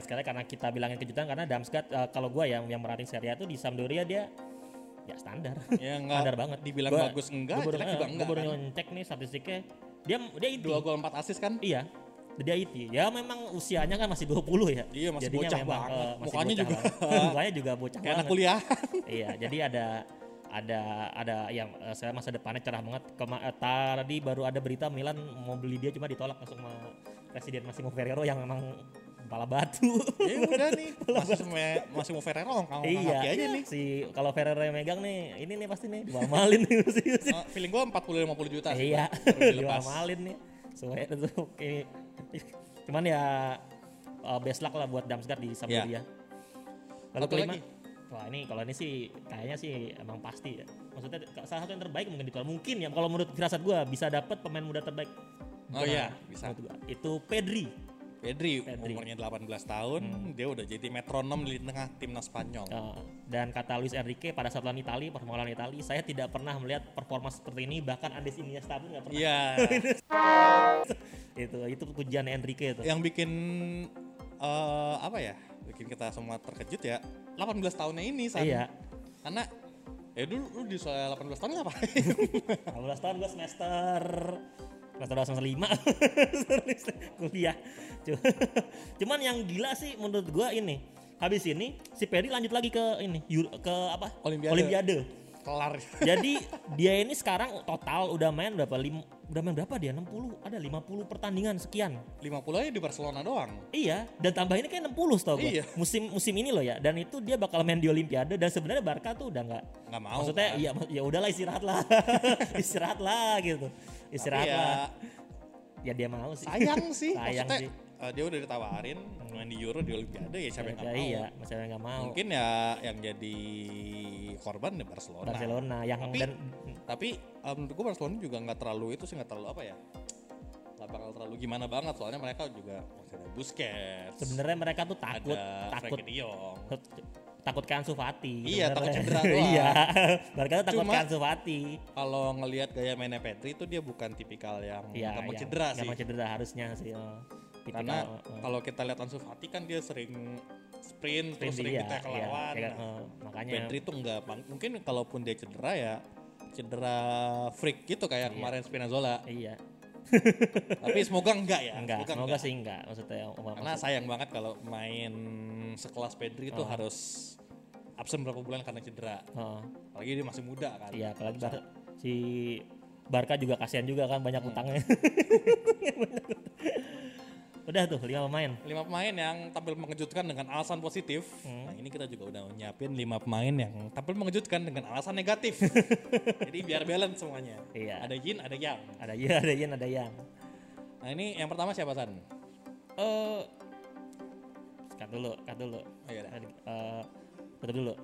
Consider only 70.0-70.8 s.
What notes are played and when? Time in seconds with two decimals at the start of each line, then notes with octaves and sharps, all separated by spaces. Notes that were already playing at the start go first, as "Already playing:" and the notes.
70.12 G#3 D#4
70.22 F#3
70.32 F3
70.43 D#3
70.58 F3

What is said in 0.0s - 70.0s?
sekali karena kita bilangin kejutan karena Damsgaard uh, kalau gua yang yang merhatiin Serie A tuh di Sampdoria dia ya standar. Ya enggak standar banget. dibilang Gua- bagus enggak, gua baru, jelek juga gua enggak. baru kan. nih statistiknya. Dia dia inti. Dua gol empat assist kan? Iya. Dia itu. Ya memang usianya kan masih 20 ya. Iya, masih Jadinya bocah memang, banget. masih Mukanya bocah juga. banget. Mukanya juga bocah Kayak anak kuliah. iya, jadi ada ada ada yang eh, saya masa depannya cerah banget. Kema eh, tadi baru ada berita Milan mau beli dia cuma ditolak langsung sama Presiden Massimo Ferrero yang memang kepala batu. ya udah nih masih semua masih mau Ferrero kalau iya, aja nih si kalau Ferrero yang megang nih, ini nih pasti nih dibamalin nih mesti. mesti. Oh, feeling gua 40 50 juta sih iya, dibamalin nih. Soalnya itu oke. Cuman ya uh, best luck lah buat Damsgaard di Sampdoria. Lalu Satu kelima, lagi. wah ini kalau ini sih kayaknya sih emang pasti ya. Maksudnya salah satu yang terbaik mungkin ditolak. Mungkin ya kalau menurut firasat gua bisa dapat pemain muda terbaik. Oh iya, bisa. Itu Pedri. Pedri, Pedri. umurnya 18 tahun, dia udah jadi metronom di tengah timnas Spanyol. Uh, dan kata Luis Enrique pada saat lawan Italia, performa lawan Italia, saya tidak pernah melihat performa seperti ini. Bahkan Andes Iniesta pun nggak pernah. Iya.